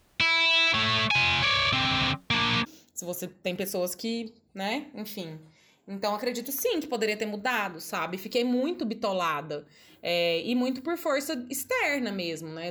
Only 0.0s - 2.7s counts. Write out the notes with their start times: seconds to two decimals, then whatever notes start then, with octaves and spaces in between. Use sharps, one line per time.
0.20 E4
0.74 A3 C#5
1.11 F4 G#5
1.42 C#5 D5
1.73 D3 C4
2.31 A#3 D4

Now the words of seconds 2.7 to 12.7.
Se você tem pessoas que, né, enfim. Então, acredito sim que poderia ter mudado, sabe? Fiquei muito bitolada. É, e muito por força externa mesmo, né?